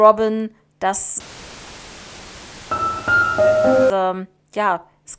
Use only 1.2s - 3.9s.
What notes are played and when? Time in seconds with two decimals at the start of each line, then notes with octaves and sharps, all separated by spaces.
2.71 E6
3.08 F6
3.38 D#5
3.64 C4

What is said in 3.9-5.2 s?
ähm, ja Es